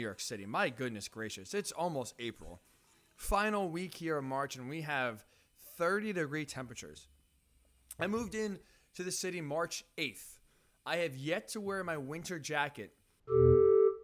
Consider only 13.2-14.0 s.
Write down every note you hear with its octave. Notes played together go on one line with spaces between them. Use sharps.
E2 B2 G4 A4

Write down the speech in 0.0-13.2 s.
York City. My goodness gracious, it's almost April. Final week here in March, and we have 30 degree temperatures. I moved in to the city March 8th. I have yet to wear my winter jacket